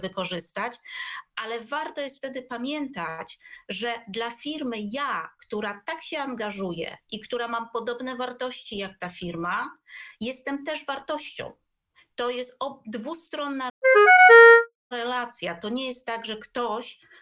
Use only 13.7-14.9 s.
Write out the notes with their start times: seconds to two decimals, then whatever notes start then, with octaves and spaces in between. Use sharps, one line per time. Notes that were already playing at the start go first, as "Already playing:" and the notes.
13.84 C5
13.95 G#4
14.07 F#5
14.18 F#5
14.29 A#4